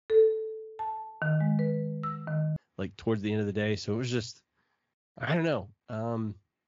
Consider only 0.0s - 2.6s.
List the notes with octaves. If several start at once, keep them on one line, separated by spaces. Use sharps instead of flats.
A4
A5
D#3
G#3
B4
E6
D#3